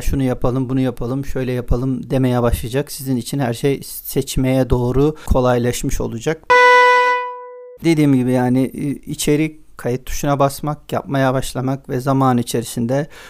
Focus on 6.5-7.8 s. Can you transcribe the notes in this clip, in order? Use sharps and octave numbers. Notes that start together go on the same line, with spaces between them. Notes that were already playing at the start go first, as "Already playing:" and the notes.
Already playing: B4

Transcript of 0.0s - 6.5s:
şunu yapalım, bunu yapalım, şöyle yapalım demeye başlayacak. Sizin için her şey seçmeye doğru kolaylaşmış olacak.